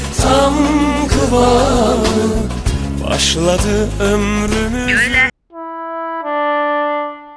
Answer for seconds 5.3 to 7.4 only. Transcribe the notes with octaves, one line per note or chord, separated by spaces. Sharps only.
E4
D4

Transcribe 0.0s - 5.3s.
tam kıvamı Başladı ömrümüz